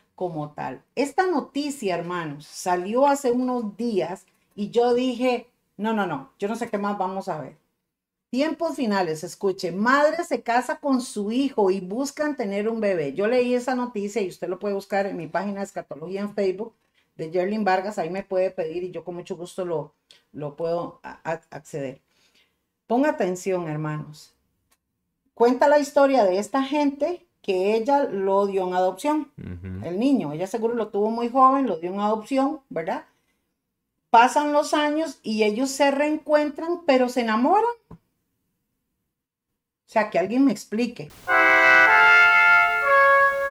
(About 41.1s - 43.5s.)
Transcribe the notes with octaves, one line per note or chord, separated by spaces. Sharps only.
E4 G4 C5 F#5
A4 F5
C#5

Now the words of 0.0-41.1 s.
como tal. Esta noticia, hermanos, salió hace unos días y yo dije, no, no, no, yo no sé qué más vamos a ver. Tiempos finales, escuche, madre se casa con su hijo y buscan tener un bebé. Yo leí esa noticia y usted lo puede buscar en mi página de escatología en Facebook de Jerlin Vargas, ahí me puede pedir y yo con mucho gusto lo, lo puedo acceder. Ponga atención, hermanos. Cuenta la historia de esta gente que ella lo dio en adopción, el niño, ella seguro lo tuvo muy joven, lo dio en adopción, ¿verdad? Pasan los años y ellos se reencuentran, pero se enamoran. O sea, que alguien me explique.